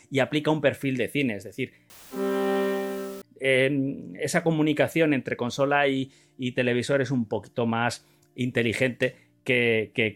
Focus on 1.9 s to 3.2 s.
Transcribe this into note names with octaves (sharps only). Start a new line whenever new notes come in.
G3 C4